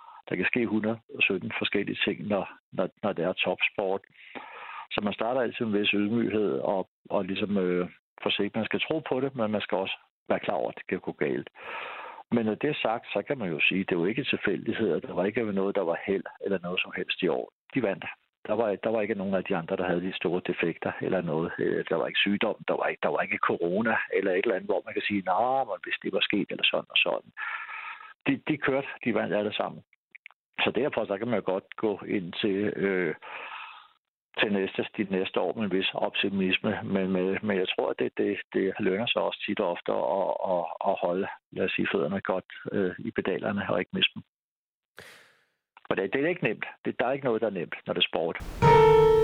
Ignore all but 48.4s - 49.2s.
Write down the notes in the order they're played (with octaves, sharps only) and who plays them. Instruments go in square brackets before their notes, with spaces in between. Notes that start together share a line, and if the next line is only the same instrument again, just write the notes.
[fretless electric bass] D3 D#3 [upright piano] A4 A#4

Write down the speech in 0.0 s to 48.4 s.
Der kan ske 117 forskellige ting, når, når, når det er topsport. Så man starter altid med en vis ydmyghed og, og ligesom øh, forsigtigt. Man skal tro på det, men man skal også være klar over, at det kan gå galt. Men når det er sagt, så kan man jo sige, at det var ikke tilfældigheder. Der var ikke noget, der var held eller noget som helst i år. De vandt. Der var, der var ikke nogen af de andre, der havde de store defekter eller noget. Øh, der var ikke sygdom, der var ikke, der var ikke corona eller et eller andet, hvor man kan sige, nej, nah, hvis det var sket eller sådan og sådan. De, de kørte, de vandt alle sammen. Så derfor så kan man godt gå ind til, øh, til næste, de næste år med en vis optimisme. Men, med, men jeg tror, at det, det, det lønner sig også tit og ofte at, at, at holde lad os sige, fødderne godt øh, i pedalerne og ikke miste dem. Og det, det er ikke nemt. Det, der er ikke noget, der er nemt, når det er sport.